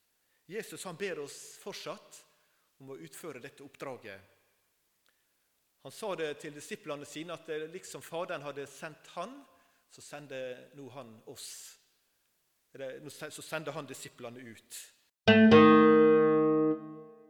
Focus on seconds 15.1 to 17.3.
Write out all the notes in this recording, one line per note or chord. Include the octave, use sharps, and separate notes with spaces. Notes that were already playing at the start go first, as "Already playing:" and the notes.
A3
D#3